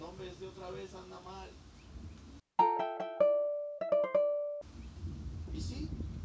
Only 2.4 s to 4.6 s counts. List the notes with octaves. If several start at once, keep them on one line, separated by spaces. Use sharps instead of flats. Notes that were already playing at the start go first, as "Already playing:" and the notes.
F4 A4 G5 A#5
E5 G5
E5 G5
D5
E5
D5
C5
D5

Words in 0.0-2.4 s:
no hombre, este otra vez anda mal.